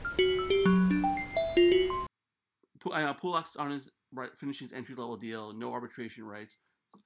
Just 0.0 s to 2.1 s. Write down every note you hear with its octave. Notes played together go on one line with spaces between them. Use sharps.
F6
F#4
E6
G4
F#3
D4
G5
C7
E5
F4
F#4
C6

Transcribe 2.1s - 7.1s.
uh, Pulock's on his right finishing his entry level deal, no arbitration rights.